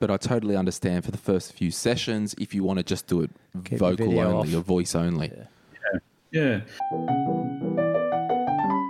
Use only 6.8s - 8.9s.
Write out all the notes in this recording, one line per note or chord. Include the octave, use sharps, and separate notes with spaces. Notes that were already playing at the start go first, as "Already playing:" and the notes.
Already playing: G5
E3 B3
C#3 F#5
E3 G3 B3
C#3
E3 G3 B3
E3 D5
B3 D5
E3 F#5
B3 F#5
D3 G5
A5
G3 C#4
B5